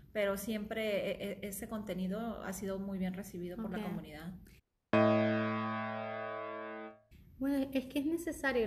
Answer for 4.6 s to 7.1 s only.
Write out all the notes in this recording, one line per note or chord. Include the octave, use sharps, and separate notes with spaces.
A2 D#5 D#7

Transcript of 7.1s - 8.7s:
Bueno, es que es necesario.